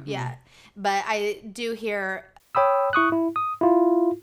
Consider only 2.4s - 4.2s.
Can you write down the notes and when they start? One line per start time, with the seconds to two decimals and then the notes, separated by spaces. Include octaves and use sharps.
2.55 C#5 G5 B5 D#6 E6
2.93 E4 C#6 D#6 F#6
3.12 E4
3.36 D#6
3.61 E4 F4